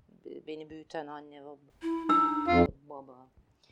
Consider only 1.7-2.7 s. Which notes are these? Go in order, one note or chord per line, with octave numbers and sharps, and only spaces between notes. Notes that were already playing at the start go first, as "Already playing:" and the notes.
E4
D4 D#4 E6
F2 F4